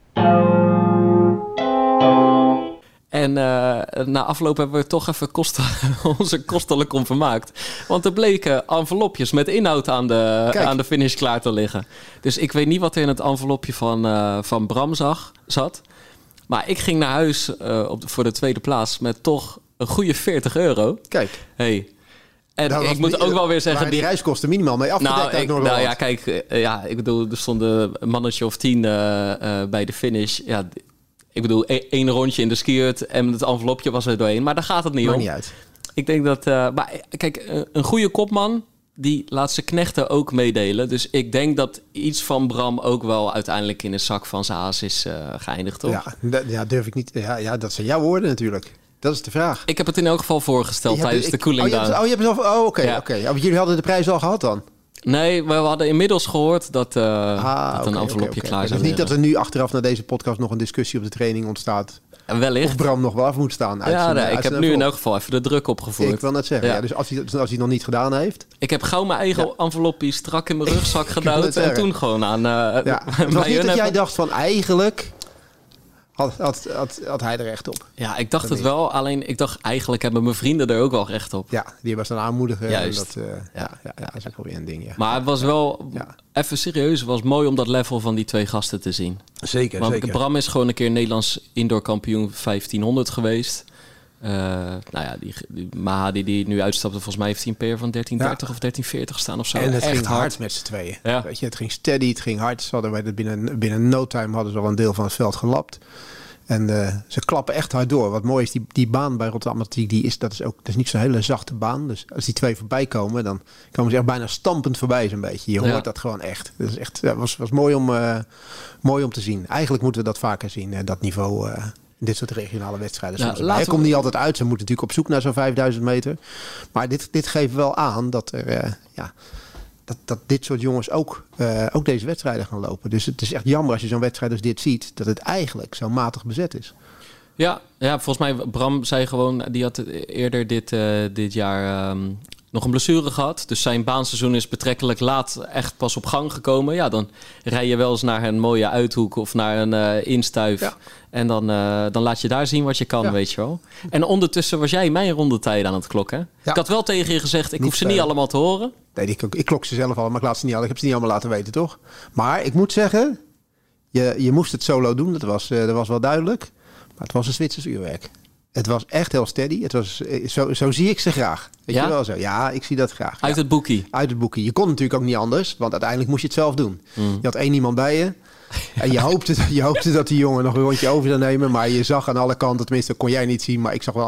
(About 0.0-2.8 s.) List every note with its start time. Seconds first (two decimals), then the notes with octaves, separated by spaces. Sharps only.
0.17 A2 F3 G3 G#4
1.58 C4 B4 E5
2.01 C3 E4 B4